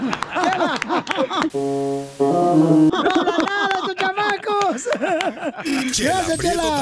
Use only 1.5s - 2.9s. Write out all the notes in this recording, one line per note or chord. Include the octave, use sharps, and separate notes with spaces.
C#3
C#3
F3
F3
D#3
E3
D#3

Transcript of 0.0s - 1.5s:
¡No habla nada,